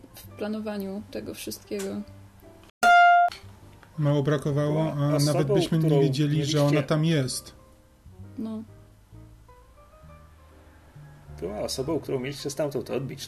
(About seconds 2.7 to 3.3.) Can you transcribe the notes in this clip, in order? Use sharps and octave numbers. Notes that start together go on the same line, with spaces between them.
F5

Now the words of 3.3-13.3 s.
Mało brakowało, a Osobą, nawet byśmy nie wiedzieli, mieliście... że ona tam jest. No. Była osobą, którą mieliście stamtąd odbić.